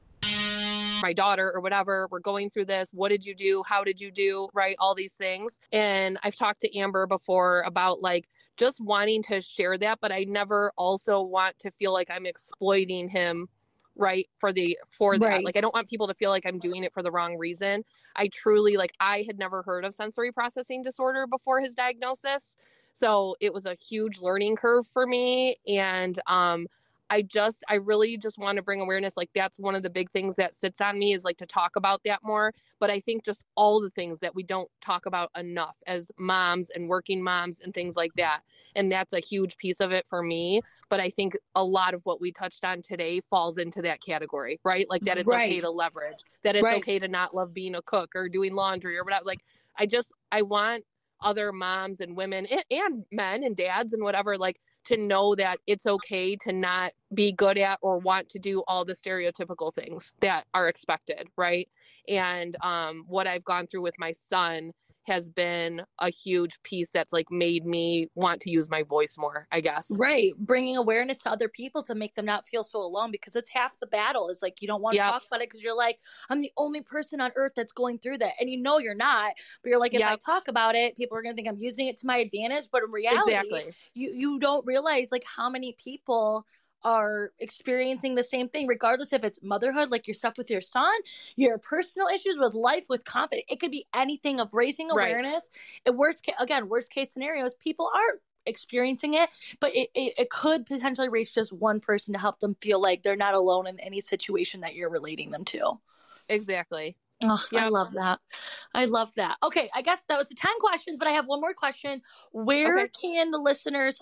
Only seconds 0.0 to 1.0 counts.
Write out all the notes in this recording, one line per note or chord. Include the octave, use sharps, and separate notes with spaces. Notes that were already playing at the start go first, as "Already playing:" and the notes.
G#3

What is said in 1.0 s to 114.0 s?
my daughter or whatever. We're going through this. What did you do? How did you do? Right? All these things. And I've talked to Amber before about like just wanting to share that, but I never also want to feel like I'm exploiting him right for the for that. Right. like i don't want people to feel like i'm doing it for the wrong reason. I truly like i had never heard of sensory processing disorder before his diagnosis. So it was a huge learning curve for me. And um i just i really just want to bring awareness like that's one of the big things that sits on me is like to talk about that more. But i think just all the things that we don't talk about enough as moms and working moms and things like that. And that's a huge piece of it for me. But i think a lot of what we touched on today falls into that category right? Like that it's okay to leverage that it's Right. okay to not love being a cook or doing laundry or whatever. Like i just i want other moms and women and, and men and dads and whatever like to know that it's okay to not be good at or want to do all the stereotypical things that are expected right? And um what i've gone through with my son has been a huge piece that's like made me want to use my voice more i guess Right. Bringing awareness to other people to make them not feel so alone because it's half the battle. Is like you don't want to Yep. talk about it because you're like, I'm the only person on earth that's going through that. And you know you're not. But you're like, if I talk about it, people are going to think I'm using it to my advantage. But in reality, exactly you, you don't realize like how many people are experiencing the same thing, regardless if it's motherhood, like your stuff with your son, your personal issues with life, with confidence. It could be anything of raising Right. awareness. And worst case, again, worst case scenarios, people aren't experiencing it, but it, it, it could potentially reach just one person to help them feel like they're not alone in any situation that you're relating them to. Exactly. Oh, I love that. I love that. Okay, I guess that was the 10 questions, but I have one more question. Where Okay. can the listeners